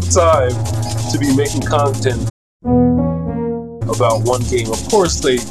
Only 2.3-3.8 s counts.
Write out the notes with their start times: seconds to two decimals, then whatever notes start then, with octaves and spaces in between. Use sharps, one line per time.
2.65 E2 B2 B3
2.96 C#4
3.27 A#3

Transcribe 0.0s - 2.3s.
time to be making content